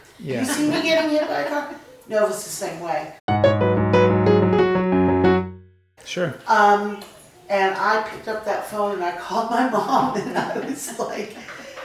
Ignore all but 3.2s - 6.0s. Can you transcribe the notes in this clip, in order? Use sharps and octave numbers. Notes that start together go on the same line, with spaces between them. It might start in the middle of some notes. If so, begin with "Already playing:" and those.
G#2 F#5
G#2 C#5
F#3 B4
G#2
F#3 B4
G#2
F#3 G#4
F#3
G#4
F#3 F#4
F#3
F#2
F#3
F#3 F#4